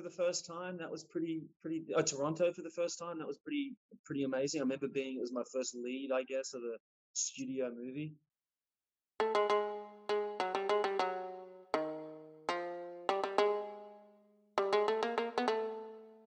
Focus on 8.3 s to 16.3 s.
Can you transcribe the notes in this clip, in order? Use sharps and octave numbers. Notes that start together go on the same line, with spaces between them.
A3
G#3
G#3
G#3
F#3
G3
G#3
G3
F#3
D#3
F3
G3
G3
G#3
G3
G#3
A3
A#3
A#3
B3
A3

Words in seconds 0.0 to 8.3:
the first time. That was pretty pretty. Uh, Toronto for the first time. That was pretty pretty amazing. I remember being it was my first lead, I guess, of a studio movie.